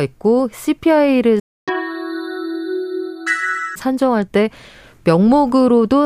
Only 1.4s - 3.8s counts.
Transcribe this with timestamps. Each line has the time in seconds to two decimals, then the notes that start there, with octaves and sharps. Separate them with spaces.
1.68 E4 F#4
3.26 E6 F#6 G#6 A#6 B6